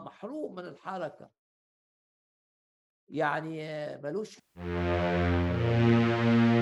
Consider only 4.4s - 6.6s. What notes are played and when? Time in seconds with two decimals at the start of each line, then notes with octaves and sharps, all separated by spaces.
4.55 F2
5.46 A#2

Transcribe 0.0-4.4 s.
محروم من الحركة. يعني ملوش